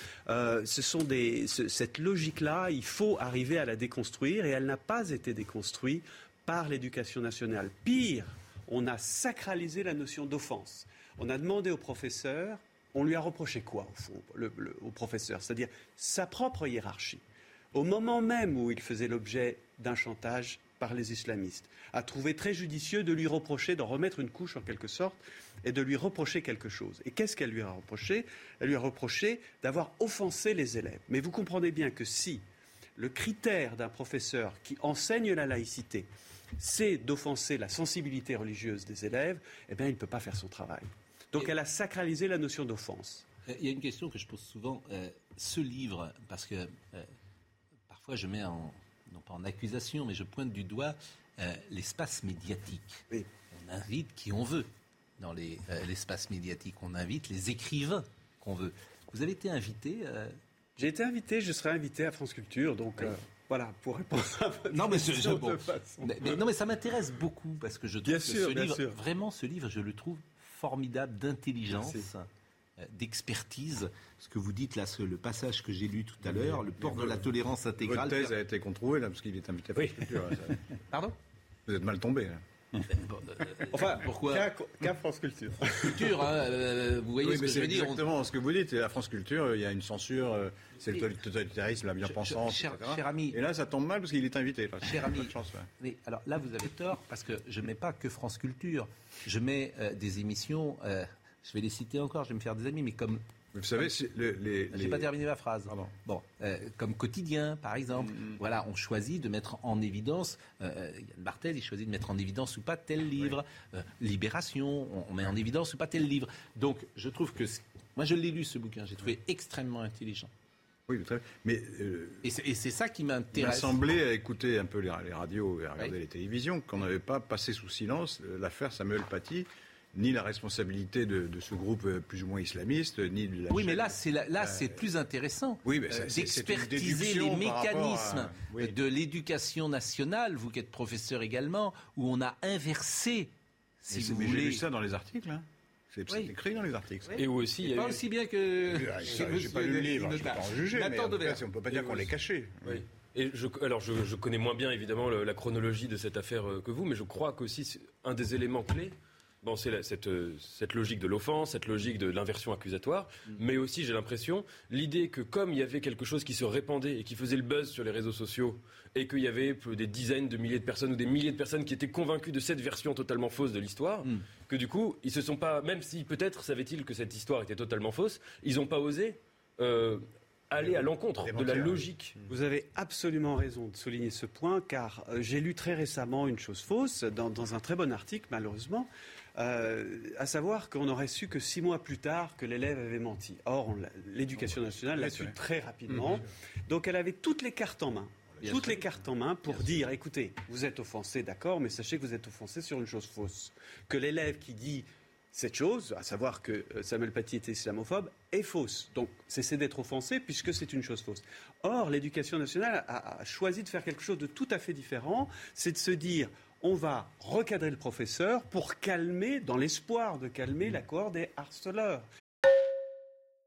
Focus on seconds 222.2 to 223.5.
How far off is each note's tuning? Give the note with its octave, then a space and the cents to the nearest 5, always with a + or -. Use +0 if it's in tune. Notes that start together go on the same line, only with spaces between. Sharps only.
C#5 -45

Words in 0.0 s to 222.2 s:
Euh, ce sont des, cette logique-là, il faut arriver à la déconstruire et elle n'a pas été déconstruite par l'éducation nationale. Pire, on a sacralisé la notion d'offense. On a demandé au professeur, on lui a reproché quoi au fond, au professeur? C'est-à-dire sa propre hiérarchie. Au moment même où il faisait l'objet d'un chantage par les islamistes, a trouvé très judicieux de lui reprocher, d'en remettre une couche en quelque sorte, et de lui reprocher quelque chose. Et qu'est-ce qu'elle lui a reproché? Elle lui a reproché d'avoir offensé les élèves. Mais vous comprenez bien que si le critère d'un professeur qui enseigne la laïcité, c'est d'offenser la sensibilité religieuse des élèves, eh bien, il ne peut pas faire son travail. Donc elle a sacralisé la notion d'offense. Il y a une question que je pose souvent. Euh, ce livre, parce que euh, parfois je mets en, non pas en accusation, mais je pointe du doigt euh, l'espace médiatique. On invite qui on veut dans euh, l'espace médiatique. On invite les écrivains qu'on veut. Vous avez été invité euh, J'ai été invité, je serai invité à France Culture, donc voilà, pour répondre à votre non, mais, mais, non, mais ça m'intéresse beaucoup parce que je trouve que ce livre, vraiment, ce livre, je le trouve formidable d'intelligence. Euh, d'expertise. Ce que vous dites là, le passage que j'ai lu tout à l'heure, le port de la tolérance intégrale. Votre thèse a été contrôlée là, parce qu'il est invité à France Culture. Pardon? Vous êtes mal tombé. Euh, enfin, pourquoi Qu'à France Culture? Culture, hein, euh, vous voyez ce que je veux dire. Exactement ce que vous dites. À France Culture, il y a une censure, c'est le totalitarisme, la bien-pensance, cher, cher, ami. Et là, ça tombe mal parce qu'il est invité. Cher ami. Chance, Mais alors là, vous avez tort parce que je ne mets pas que France Culture. Je mets des émissions je vais les citer encore, je vais me faire des amis, mais comme vous savez, les, J'ai pas terminé ma phrase. Bon, euh, comme quotidien, par exemple. Mm, mm. Voilà, on choisit de mettre en évidence. Euh, Yann Barthel, il choisit de mettre en évidence ou pas tel livre. Euh, Libération, on, met en évidence ou pas tel livre. Donc, je trouve que moi, je l'ai lu ce bouquin. J'ai trouvé extrêmement intelligent. Oui, très Mais et c'est ça qui m'intéresse. Il m'a semblé à écouter un peu les, radios et à regarder les télévisions qu'on n'avait pas passé sous silence l'affaire Samuel Paty ni la responsabilité de, ce groupe euh, plus ou moins islamiste, ni de la Oui, mais là, c'est là, c'est plus intéressant oui, euh, d'expertiser les mécanismes de l'éducation nationale, vous qui êtes professeur également, où on a inversé, si vous voulez. J'ai lu ça dans les articles. Hein. C'est écrit dans les articles. Et aussi, pas aussi bien que. J'ai pas lu le livre, je ne peux pas en juger, mais on ne peut pas dire qu'on l'ait caché. Et je, alors, je, connais moins bien évidemment la chronologie de cette affaire euh, que vous, mais je crois qu'aussi un des éléments clés, Bon, c'est cette, cette, logique de l'offense, cette logique de l'inversion accusatoire, mm. mais aussi, j'ai l'impression, l'idée que comme il y avait quelque chose qui se répandait et qui faisait le buzz sur les réseaux sociaux, et qu'il y avait des dizaines de milliers de personnes ou des milliers de personnes qui étaient convaincues de cette version totalement fausse de l'histoire, mm. que du coup, ils se sont pas, même si peut-être savaient-ils que cette histoire était totalement fausse, ils n'ont pas osé euh, aller à l'encontre de la logique. Vous avez absolument raison de souligner ce point, car euh, j'ai lu très récemment une chose fausse, dans, dans un très bon article, malheureusement, euh, à savoir qu'on aurait su que six mois plus tard que l'élève avait menti. Or, l'éducation nationale l'a su très rapidement. Mmh. Donc, elle avait toutes les cartes en main. toutes les cartes en main pour dire, écoutez, vous êtes offensé, d'accord, mais sachez que vous êtes offensé sur une chose fausse. Que l'élève qui dit cette chose, à savoir que euh, Samuel Paty était islamophobe, est fausse. Donc, cessez d'être offensé puisque c'est une chose fausse. Or, l'éducation nationale a, choisi de faire quelque chose de tout à fait différent. C'est de se dire, on va recadrer le professeur pour calmer, dans l'espoir de calmer la cohorte des harceleurs.